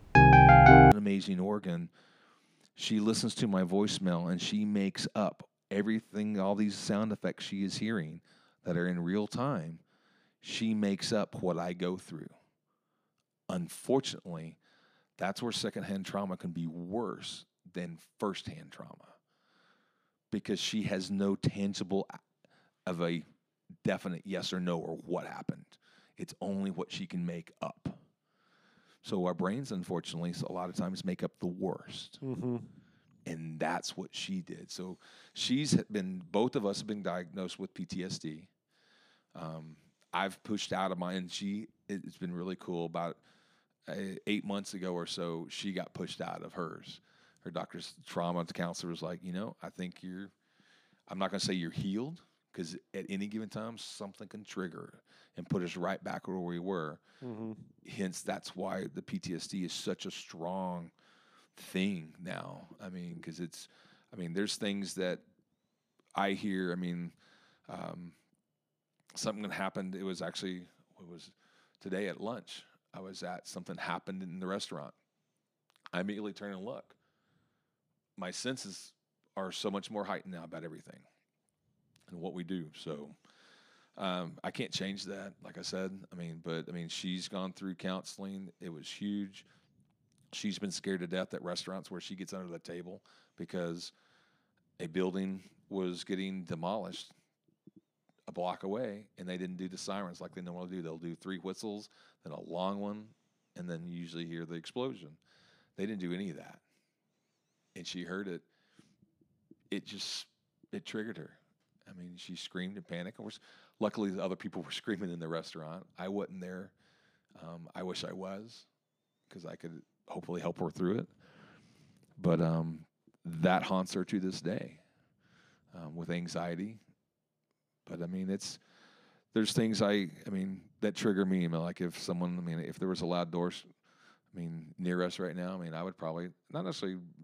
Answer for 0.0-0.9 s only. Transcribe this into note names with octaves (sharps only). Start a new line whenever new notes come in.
C2 C3 D#3 G#5
G5
F5
C3 D#3 F#5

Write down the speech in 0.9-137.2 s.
an amazing organ, she listens to my voicemail and she makes up everything, all these sound effects she is hearing that are in real time. She makes up what I go through. Unfortunately, that's where secondhand trauma can be worse than firsthand trauma because she has no tangible of a definite yes or no or what happened. It's only what she can make up. So our brains, unfortunately, a lot of times make up the worst. Mm-hmm. And that's what she did. So she's been, both of us have been diagnosed with PTSD. Um, I've pushed out of mine, and she, it's been really cool. About uh, eight months ago or so, she got pushed out of hers. Her doctor's trauma counselor was like, you know, I think you're, I'm not going to say you're healed because at any given time, something can trigger and put us right back where we were. Hence, that's why the PTSD is such a strong thing now. I mean, because it's, I mean, there's things that I hear. I mean, um, something that happened. It was actually it was today at lunch. I was at something happened in the restaurant. I immediately turn and look. My senses are so much more heightened now about everything and what we do. So um, I can't change that. Like I said, I mean, but I mean, she's gone through counseling. It was huge. She's been scared to death at restaurants where she gets under the table because a building was getting demolished a block away and they didn't do the sirens like they normally do. They'll do three whistles, then a long one, and then you usually hear the explosion. They didn't do any of that. And she heard it. It just it triggered her. I mean, she screamed in panic. Of course, luckily the other people were screaming in the restaurant. I wasn't there. Um, I wish I was because I could hopefully help her through it. But um, that haunts her to this day um, with anxiety. But I mean, it's there's things I I mean that trigger me. Like if someone, I mean, if there was a loud door, I mean, near us right now, I mean, I would probably not necessarily